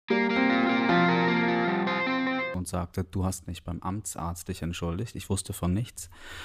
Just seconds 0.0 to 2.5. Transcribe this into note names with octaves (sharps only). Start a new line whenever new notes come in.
G3 A#3
A#3
C4
F4
C4
A#3
F3 F4
A#4
A#3
F4
G3
C5
C4
C5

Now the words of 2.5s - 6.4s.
und sagte, du hast nicht beim Amtsarzt dich entschuldigt. Ich wusste von nichts.